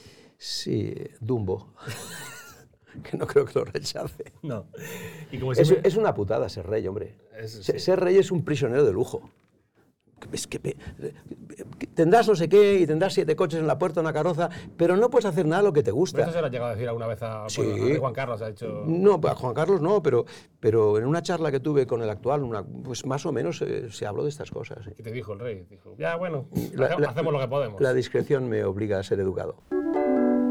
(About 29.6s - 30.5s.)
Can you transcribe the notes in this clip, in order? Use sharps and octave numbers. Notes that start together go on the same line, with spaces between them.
D4 F#4
E4
D4 F#4 A4 D5 F#5
C4
B3 D4